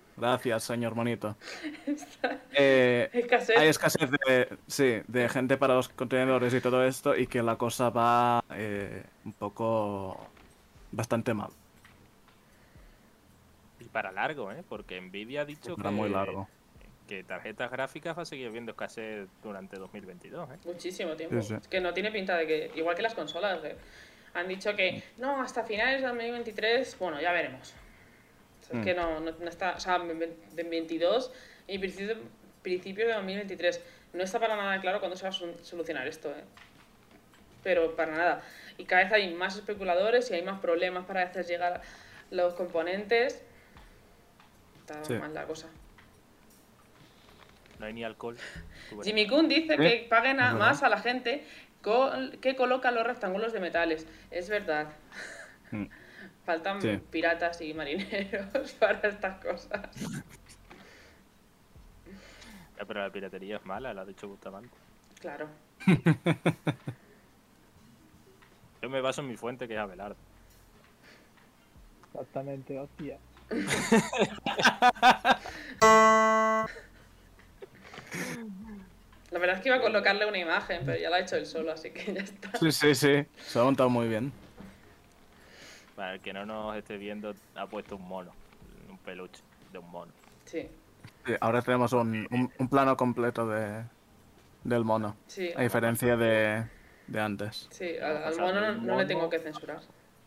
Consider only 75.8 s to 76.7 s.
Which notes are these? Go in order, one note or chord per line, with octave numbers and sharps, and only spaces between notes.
A3